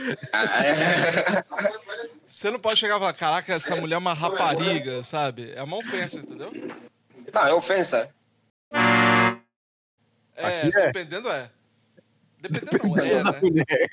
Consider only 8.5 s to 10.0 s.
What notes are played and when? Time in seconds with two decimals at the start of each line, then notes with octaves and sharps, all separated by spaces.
8.73 A#2 F#3 A#3 D4